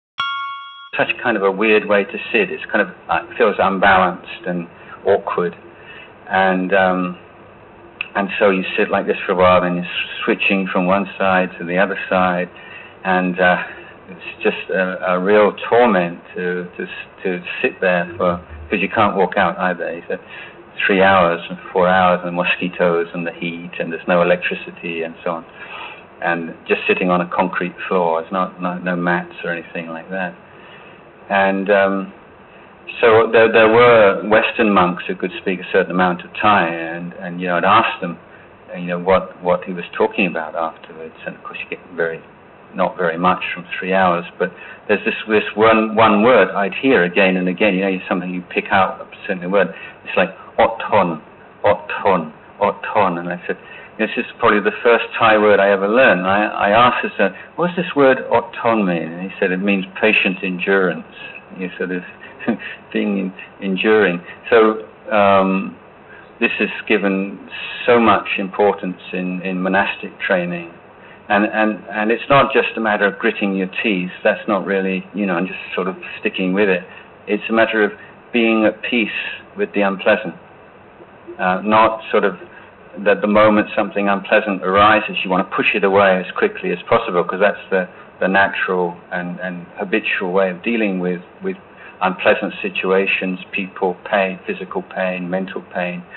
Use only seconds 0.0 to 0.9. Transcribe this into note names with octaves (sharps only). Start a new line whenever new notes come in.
C#6 F6